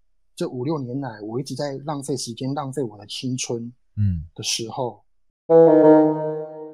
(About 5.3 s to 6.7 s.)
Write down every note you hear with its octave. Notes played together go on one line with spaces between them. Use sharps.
E3
D#3
D#3